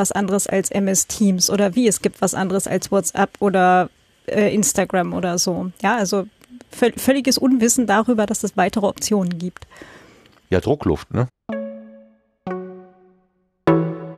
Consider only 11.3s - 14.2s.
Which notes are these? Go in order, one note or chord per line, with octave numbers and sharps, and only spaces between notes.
A3 C#5
F#3 F#4
E3 E4 F#4 G4 A4 C#5